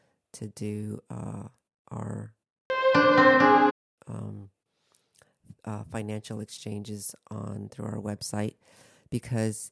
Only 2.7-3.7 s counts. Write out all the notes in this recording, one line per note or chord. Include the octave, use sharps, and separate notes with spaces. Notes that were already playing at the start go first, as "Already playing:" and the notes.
Already playing: C5
D4
C4
D4 G#4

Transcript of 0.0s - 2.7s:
to do uh, our